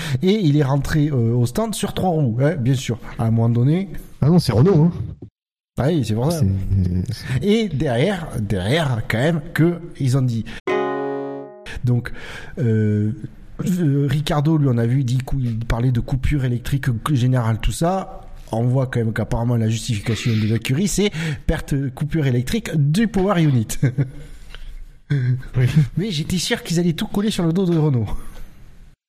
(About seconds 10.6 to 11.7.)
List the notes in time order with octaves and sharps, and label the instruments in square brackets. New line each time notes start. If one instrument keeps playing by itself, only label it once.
[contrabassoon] C#3 [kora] G#3 D#5 F#5 [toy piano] F#4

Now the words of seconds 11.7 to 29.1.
Donc, euh, euh, Ricardo, lui, on a vu, il, dit, il parlait de coupure électrique générale, tout ça. On voit quand même qu'apparemment la justification de l'écurie, c'est perte, coupure électrique du power unit. Mais j'étais sûr qu'ils allaient tout coller sur le dos de Renault.